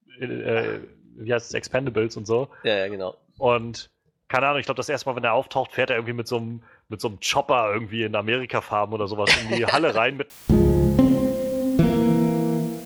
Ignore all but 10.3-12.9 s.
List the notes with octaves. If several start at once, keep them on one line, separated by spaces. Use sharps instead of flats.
C#2 G#2 F3 G#3
C4
E3 A#3